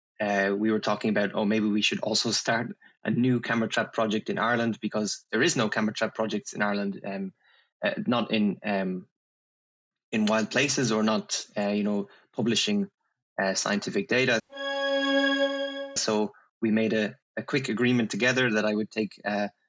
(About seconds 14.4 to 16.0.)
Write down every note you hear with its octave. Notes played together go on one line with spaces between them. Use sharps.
C#4 C#5 G#6